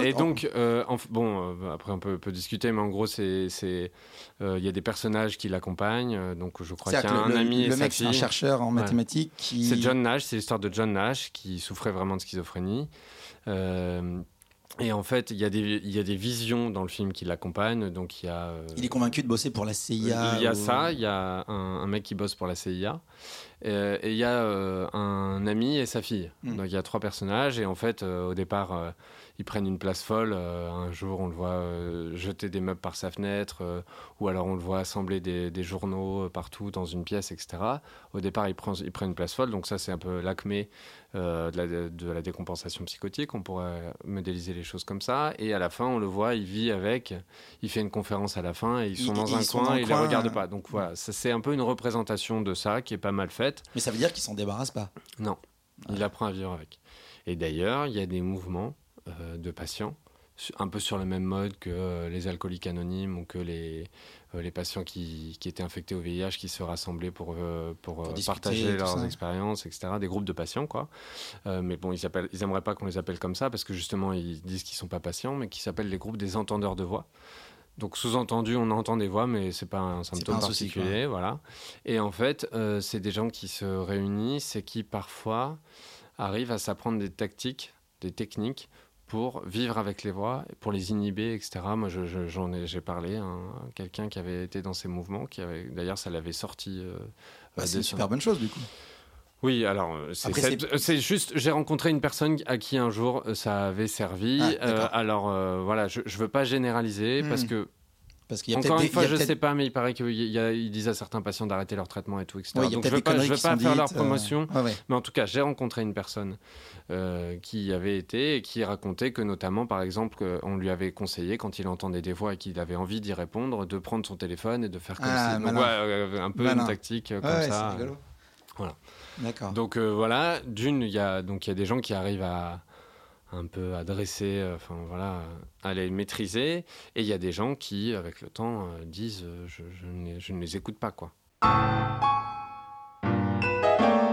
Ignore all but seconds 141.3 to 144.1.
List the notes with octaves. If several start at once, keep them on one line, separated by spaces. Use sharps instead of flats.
F#1 A2 A5 C#6 D#6 E6
G#5 C#6
G2 A#2
B4 E7
G#4 D#5 E5 F#5
A3 A#3 C#5 D5 G5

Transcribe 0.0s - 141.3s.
et donc, bon, après on peut, peut, discuter, mais en gros, c'est, il y a des personnages qui l'accompagnent. donc, je crois qu'il y a un ami le et mec, fille. un chercheur en mathématiques qui. C'est John Nash, c'est l'histoire de John Nash qui souffrait vraiment de schizophrénie. Et en fait, il y, a des, il y a des visions dans le film qui l'accompagnent. Donc il y a. Euh, il est convaincu de bosser pour la CIA. Il y a ça. Il y a un, mec qui bosse pour la CIA. Euh, et il y a euh, un ami et sa fille. Hmm. Donc il y a trois personnages. Et en fait, au départ, ils prennent une place folle. un jour, on le voit jeter des meubles par sa fenêtre. ou alors on le voit assembler des, des, journaux partout dans une pièce, etc. Au départ, il prend, il prend une place folle. Donc ça, c'est un peu l'acmé de la, de, la, décompensation psychotique. On pourrait modéliser les choses comme ça. Et à la fin, on le voit, il vit avec, il fait une conférence à la fin et ils sont dans un coin et ils ne les regardent pas. Donc voilà, c'est un peu une représentation de ça qui est pas mal faite. Mais ça veut dire qu'il s'en débarrasse pas Non, il apprend à vivre avec. Et d'ailleurs, il y a des mouvements euh, de patients un peu sur le même mode que euh, les alcooliques anonymes ou que les, euh, les patients qui, qui, étaient infectés au VIH qui se rassemblaient pour, euh, pour, partager leurs expériences, etc. Des groupes de patients, quoi. mais bon, ils, appellent, ils aimeraient pas qu'on les appelle comme ça parce que justement, ils disent qu'ils sont pas patients, mais qui s'appellent les groupes des entendeurs de voix. Donc sous-entendu, on entend des voix, mais c'est pas un symptôme particulier, voilà. Et en fait, c'est des gens qui se réunissent et qui parfois arrivent à s'apprendre des tactiques, des techniques pour vivre avec les voix, pour les inhiber, etc. Moi, j'en ai, j'ai parlé à quelqu'un qui avait été dans ces mouvements, qui avait, d'ailleurs, ça l'avait sorti. Euh, bah, c'est une super bonne chose, du coup. Oui, alors euh, c'est juste, j'ai rencontré une personne à qui un jour euh, ça avait servi. Ah, alors voilà, je, je veux pas généraliser parce hmm. que parce qu'il y a Encore une fois, je ne sais pas, mais il paraît qu'ils disent à certains patients d'arrêter leur traitement et tout, etc. Donc je ne veux pas, veux pas faire leur euh, promotion, mais en tout cas, j'ai rencontré une personne euh, qui avait été et qui racontait que notamment, par exemple, on lui avait conseillé, quand il entendait des voix et qu'il avait envie d'y répondre, de prendre son téléphone et de faire comme ah, si... Euh, un peu une tactique comme ça. Voilà. D'accord. Donc voilà, d'une, il y a donc il y a des gens qui arrivent à un peu adressé, euh, enfin voilà, à les maîtriser. Et il y a des gens qui, avec le temps, euh, disent euh, je, je, ne les écoute pas, quoi.